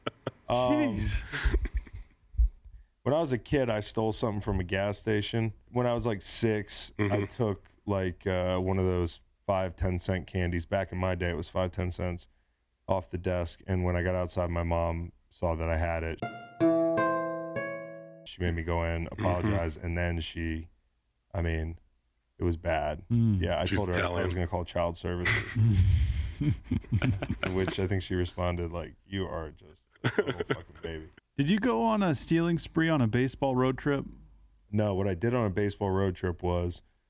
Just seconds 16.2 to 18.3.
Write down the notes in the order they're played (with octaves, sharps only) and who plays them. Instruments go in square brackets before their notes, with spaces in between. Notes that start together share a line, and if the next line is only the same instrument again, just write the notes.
[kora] F5
E3
C5
C#5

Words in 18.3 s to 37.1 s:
She made me go in, apologize. And then she, I mean, it was bad. Yeah, I She's told her I was going to call child services. which I think she responded like, "You are just a little fucking baby." Did you go on a stealing spree on a baseball road trip? No, what I did on a baseball road trip was,